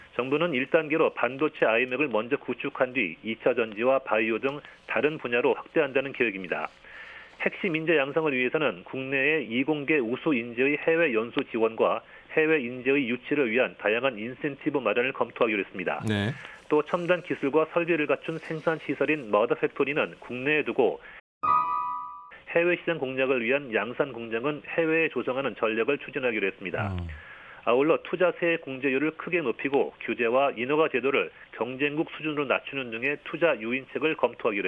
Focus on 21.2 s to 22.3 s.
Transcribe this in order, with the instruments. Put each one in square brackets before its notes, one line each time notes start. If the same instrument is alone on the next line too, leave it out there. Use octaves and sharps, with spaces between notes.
[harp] B5 D6 D#6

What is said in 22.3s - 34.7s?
해외 시장 공략을 위한 양산 공장은 해외에 조성하는 전략을 추진하기로 했습니다. 음. 아울러 투자세액 공제율을 크게 높이고 규제와 인허가 제도를 경쟁국 수준으로 낮추는 등의 투자 유인책을 검토하기로